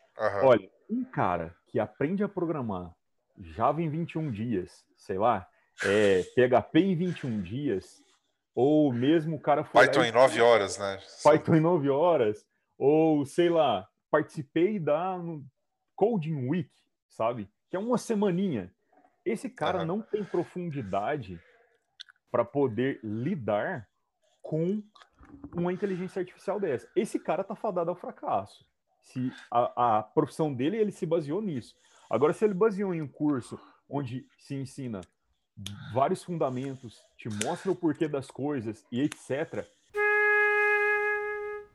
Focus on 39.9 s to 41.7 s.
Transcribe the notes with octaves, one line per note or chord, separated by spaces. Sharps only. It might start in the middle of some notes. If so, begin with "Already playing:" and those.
G#4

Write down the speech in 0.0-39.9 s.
Uhum. Olha, um cara que aprende a programar Java em 21 dias, sei lá, é, PHP em 21 dias, ou mesmo o cara foi. Python em nove horas, né? Python em nove horas. Ou, sei lá, participei da Coding Week, sabe? que é uma semaninha. Esse cara uhum. não tem profundidade para poder lidar com uma inteligência artificial dessa. Esse cara tá fadado ao fracasso. Se a, a profissão dele, ele se baseou nisso. Agora, se ele baseou em um curso onde se ensina vários fundamentos, te mostra o porquê das coisas e etc.